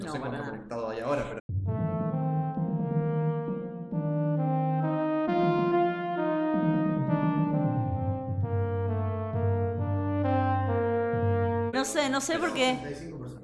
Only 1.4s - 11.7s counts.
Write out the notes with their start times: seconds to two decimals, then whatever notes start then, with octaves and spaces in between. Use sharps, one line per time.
1.49 F2
1.56 G2
1.67 A2 A3
1.79 D#3
1.89 F3
2.01 D#3
2.12 C4
2.57 D#3 A#3
2.68 D#3
2.79 D3
2.91 D#3
3.48 F3
3.92 D#3 D4
4.38 C4
4.82 D#4
5.28 F3 F4
5.43 D#3
5.58 F3
5.73 F4
6.18 D#4
6.54 F3
6.63 D#3
6.74 F3
6.86 D#3
6.97 C3
7.08 D#3 D4
7.23 D#3
7.38 D#3
7.53 D3 C4
7.64 A#2
7.76 A2
7.87 F2
7.98 G2
8.28 G2
8.43 G2 A#3
8.88 A3
9.33 G2 A#3
9.78 G2 D4
10.24 C4
10.69 A#3
11.13 G2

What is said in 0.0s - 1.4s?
No, No, sé cuánto nada. conectado hay ahora, pero...